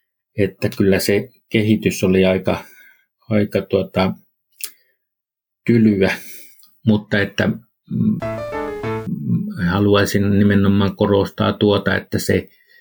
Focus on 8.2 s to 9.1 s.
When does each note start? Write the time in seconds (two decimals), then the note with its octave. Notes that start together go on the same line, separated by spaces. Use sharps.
8.22 A2 E5
8.38 D5
8.52 G#3 D4 A4
8.68 G#4
8.83 A2 A4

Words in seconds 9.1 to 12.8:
haluaisin nimenomaan korostaa tuota, että se,